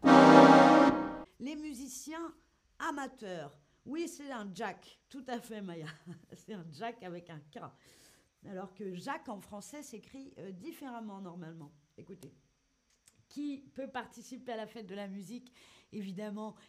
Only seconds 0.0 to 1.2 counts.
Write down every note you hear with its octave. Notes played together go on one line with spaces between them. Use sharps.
E3 G3 A#3 C4 C#4 D#4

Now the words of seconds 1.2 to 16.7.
les musiciens amateurs? Oui, c'est un Jack, tout à fait, Maya. c'est un Jack avec un K. Alors que Jacques en français s'écrit euh, différemment normalement. Écoutez qui peut participer à la fête de la musique? Évidemment,